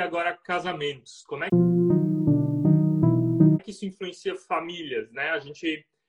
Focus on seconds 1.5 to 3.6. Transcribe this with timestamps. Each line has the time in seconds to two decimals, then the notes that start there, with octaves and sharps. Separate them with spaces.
1.52 B2 F3 F4
1.90 D#3 F#3 D#4
2.27 B2 D3 D4
2.64 D#3 F#3 D#4
3.02 B2 E3 E4
3.40 D#3 F#3 D#4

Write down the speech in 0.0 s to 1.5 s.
agora casamentos? Como é